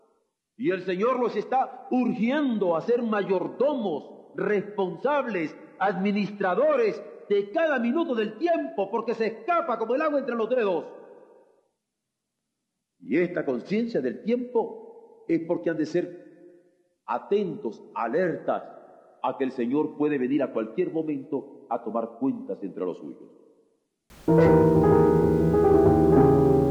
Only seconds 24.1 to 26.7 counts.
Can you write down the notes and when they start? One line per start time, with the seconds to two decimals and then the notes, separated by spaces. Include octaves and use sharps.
24.28 E3 A#4
24.38 B4
24.45 D#2 A#4
24.59 D#2
24.75 D#2
24.83 G#4
24.91 D#2 A#4
25.07 E3
25.22 D#2
25.38 E3
25.53 E3 G#4
25.64 G4
25.69 D#2 E4
25.84 D#2 G4
26.01 E3
26.12 G#4
26.16 C#3 G4
26.32 D#2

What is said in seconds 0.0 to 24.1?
Y el Señor los está urgiendo a ser mayordomos, responsables, administradores de cada minuto del tiempo, porque se escapa como el agua entre los dedos. Y esta conciencia del tiempo es porque han de ser atentos, alertas, a que el Señor puede venir a cualquier momento a tomar cuentas entre los suyos.